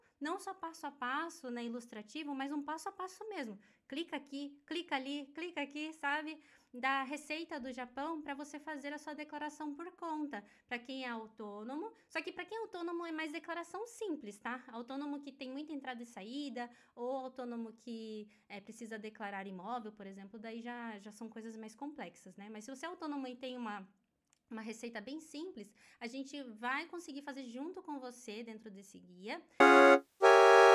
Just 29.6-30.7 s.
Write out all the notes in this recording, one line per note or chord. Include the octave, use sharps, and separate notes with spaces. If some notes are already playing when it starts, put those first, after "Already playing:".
Already playing: C#4 F4 G#4 C#5 F#5
G4 A#4 C#5 E5 G#5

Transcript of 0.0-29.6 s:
não só passo a passo, né, ilustrativo, mas um passo a passo mesmo. Clica aqui, clica ali, clica aqui, sabe? Da receita do Japão para você fazer a sua declaração por conta. Para quem é autônomo, só que para quem é autônomo é mais declaração simples, tá? Autônomo que tem muita entrada e saída, ou autônomo que é, precisa declarar imóvel, por exemplo, daí já, já são coisas mais complexas, né? Mas se você é autônomo e tem uma uma receita bem simples, a gente vai conseguir fazer junto com você dentro desse guia.